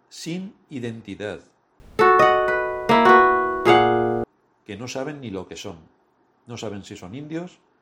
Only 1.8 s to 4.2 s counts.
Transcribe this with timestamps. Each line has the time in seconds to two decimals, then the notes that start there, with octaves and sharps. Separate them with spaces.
1.99 F#4 A4
2.19 D#5 F#5
2.48 B4
2.89 A#3 E4
3.05 F#4 B4
3.65 A#2 G#4 F5 F#5